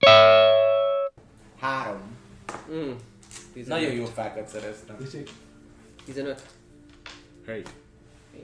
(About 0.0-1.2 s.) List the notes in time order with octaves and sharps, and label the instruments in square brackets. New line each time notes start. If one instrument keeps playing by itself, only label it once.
[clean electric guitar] C#5 E5